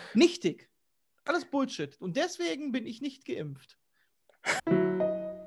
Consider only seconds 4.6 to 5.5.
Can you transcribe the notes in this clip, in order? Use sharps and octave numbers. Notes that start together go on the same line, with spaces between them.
F#3 E4
D#5